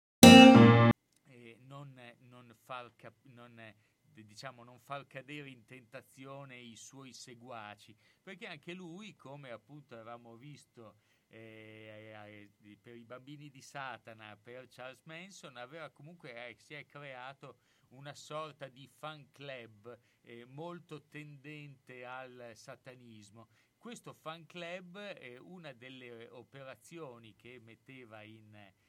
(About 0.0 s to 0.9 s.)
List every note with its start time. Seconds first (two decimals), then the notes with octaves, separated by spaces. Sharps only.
0.23 A#3 C4
0.55 A#2